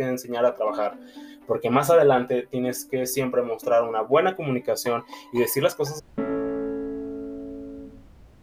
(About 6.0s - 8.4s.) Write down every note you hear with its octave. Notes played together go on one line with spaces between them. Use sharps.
A3 C#4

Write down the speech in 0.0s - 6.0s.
enseñar a trabajar, porque más adelante tienes que siempre mostrar una buena comunicación y decir las cosas